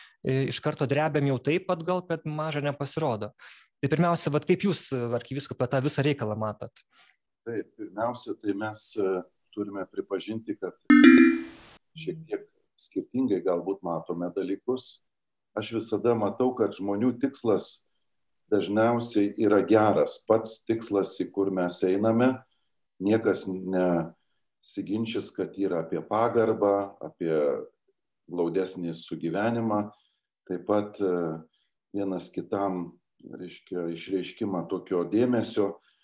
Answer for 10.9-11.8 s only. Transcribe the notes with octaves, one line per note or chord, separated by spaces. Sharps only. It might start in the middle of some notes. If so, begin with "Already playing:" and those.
Already playing: B3 D4
C4 E4
E4